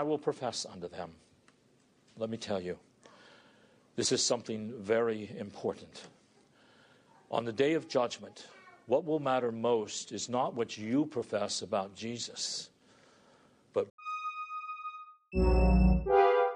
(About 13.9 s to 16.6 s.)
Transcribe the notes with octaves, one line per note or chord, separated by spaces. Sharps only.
D#6
A#1 D#2 F#3 E7
G4 G#4 B4 F5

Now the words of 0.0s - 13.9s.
will profess unto them, let me tell you, this is something very important. On the day of judgment, what will matter most is not what you profess about Jesus, but